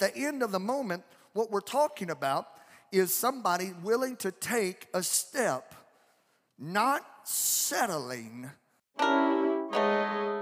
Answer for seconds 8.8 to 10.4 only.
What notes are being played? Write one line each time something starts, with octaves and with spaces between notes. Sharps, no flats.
C#4 D4 E4 G4 A#4
G#3 A3 B3 D#4 C#5 D#5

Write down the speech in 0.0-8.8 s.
the end of the moment, what we're talking about is somebody willing to take a step, not settling,